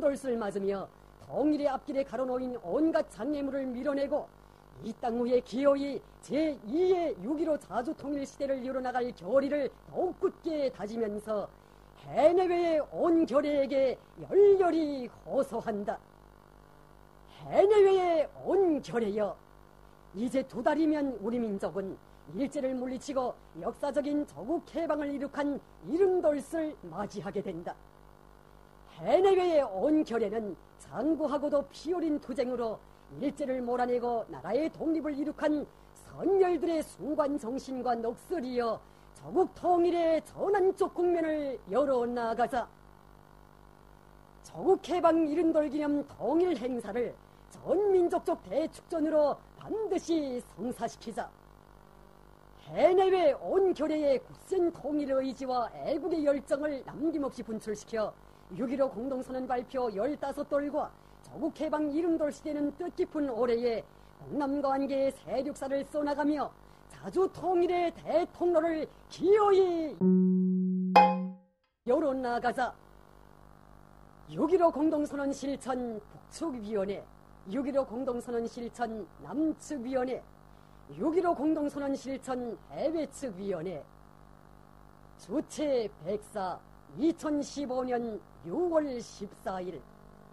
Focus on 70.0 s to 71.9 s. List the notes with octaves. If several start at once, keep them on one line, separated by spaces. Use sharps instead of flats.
F#3
C5 G#5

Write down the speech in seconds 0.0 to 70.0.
돌을 맞으며 통일의 앞길에 가로놓인 온갖 장애물을 밀어내고 이땅 위에 기어이 제2의 6.15 자주통일 시대를 이뤄나갈 결의를 더욱 굳게 다지면서 해내외의 온 결의에게 열렬히 호소한다. 해내외의 온 결의여 이제 두 달이면 우리 민족은 일제를 물리치고 역사적인 조국 해방을 이룩한 이른돌을 맞이하게 된다. 해내외의 온 결에는 장구하고도 피어린 투쟁으로 일제를 몰아내고 나라의 독립을 이룩한 선열들의 순관 정신과 넋을이어 조국 통일의 전환적 국면을 열어 나가자 조국 해방 이른돌 기념 통일 행사를 전민족적 대축전으로 반드시 성사시키자. 해내외 온 결의의 굳센 통일 의지와 애국의 열정을 남김없이 분출시켜 6.15 공동선언 발표 15돌과 조국 해방 이름돌 시대는 뜻깊은 올해에 동남관계의 세력사를 써나가며 자주 통일의 대통로를 기어이